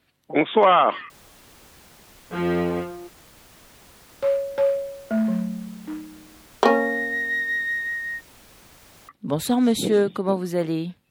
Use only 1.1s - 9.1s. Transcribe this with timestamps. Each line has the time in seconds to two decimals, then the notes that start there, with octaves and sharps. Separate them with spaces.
2.32 F2 F3
4.23 C#5
4.58 C#5
5.11 A3
5.28 F#3
5.88 D#4
6.63 A#3 C#4 A#6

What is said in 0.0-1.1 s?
Bonsoir.